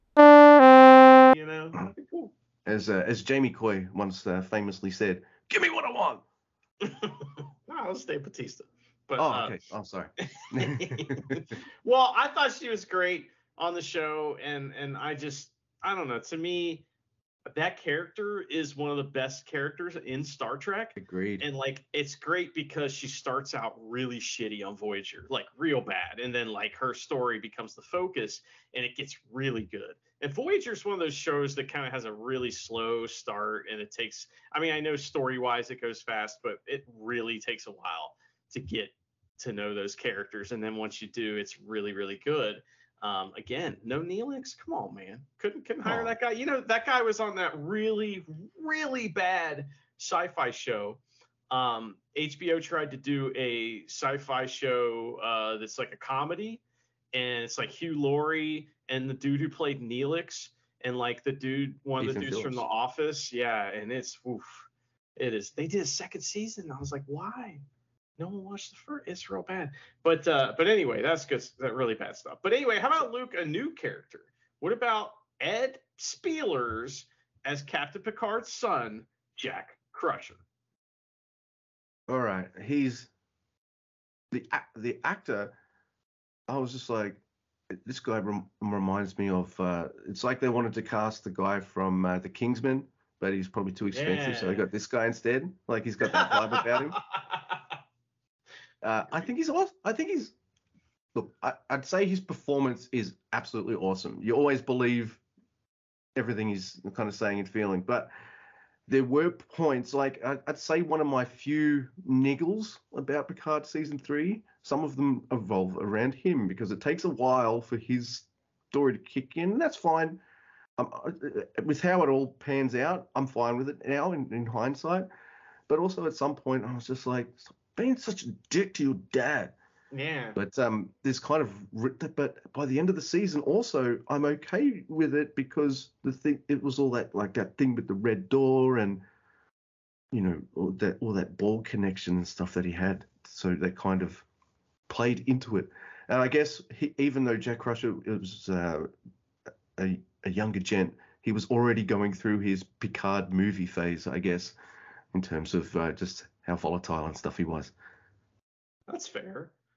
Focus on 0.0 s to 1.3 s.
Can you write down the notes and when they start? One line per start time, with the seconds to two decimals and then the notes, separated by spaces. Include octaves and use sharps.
0.17 D4
0.60 C4